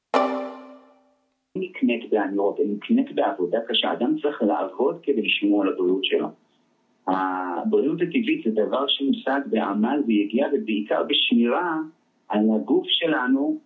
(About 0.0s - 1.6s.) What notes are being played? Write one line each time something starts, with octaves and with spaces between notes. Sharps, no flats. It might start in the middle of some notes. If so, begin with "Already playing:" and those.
C4 G4 D5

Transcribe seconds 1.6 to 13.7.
נקנית באמירות, אלא נקנית בעבודה קשה. אדם צריך לעבוד כדי לשמור על הבריאות שלו. הבריאות הטבעית זה דבר שמושג בעמל ויגיע ובעיקר בשמירה על הגוף שלנו